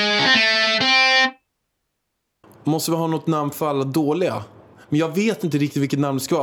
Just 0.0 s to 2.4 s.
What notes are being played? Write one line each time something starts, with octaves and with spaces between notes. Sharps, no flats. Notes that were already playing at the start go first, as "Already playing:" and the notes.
Already playing: G#3
C#4
C4
A3
C4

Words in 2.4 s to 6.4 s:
måste vi ha något namn för alla dåliga? Men jag vet inte riktigt vilket namn det ska vara.